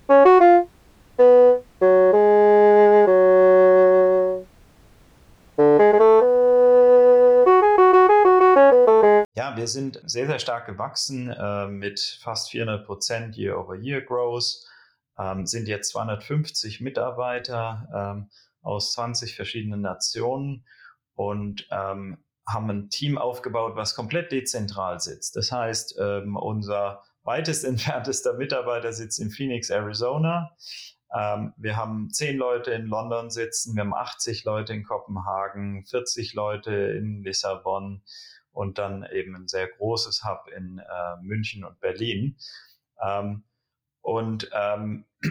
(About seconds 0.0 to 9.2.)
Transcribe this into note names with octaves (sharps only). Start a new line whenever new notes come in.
C#4
F#4
F4
B3
F#3
G#3
F#3
D3
G#3
G#3
A3
B3
F#4
G#4
F#4
F#4
G#4
F#4
F#4
C#4
B3
A3
G#3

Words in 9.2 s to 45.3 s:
Ja, wir sind sehr, sehr stark gewachsen äh, mit fast 400 Prozent Year-over-Year-Growth ähm, sind jetzt 250 Mitarbeiter ähm, aus 20 verschiedenen Nationen und ähm, haben ein Team aufgebaut, was komplett dezentral sitzt. Das heißt, ähm, unser weitest entferntester Mitarbeiter sitzt in Phoenix, Arizona. Ähm, wir haben zehn Leute in London sitzen, wir haben 80 Leute in Kopenhagen, 40 Leute in Lissabon und dann eben ein sehr großes Hub in äh, München und Berlin. Ähm, und ähm,